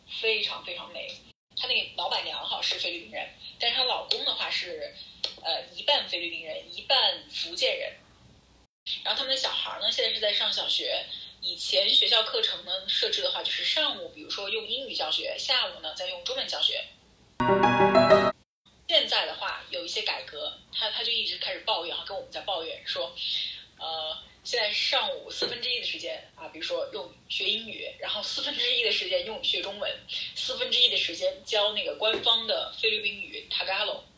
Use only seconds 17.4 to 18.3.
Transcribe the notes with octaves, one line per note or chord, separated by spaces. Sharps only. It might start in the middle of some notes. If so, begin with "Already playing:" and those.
Already playing: B2 A#5
G3
B2 G#5
G3
B2 E5
G3 D#5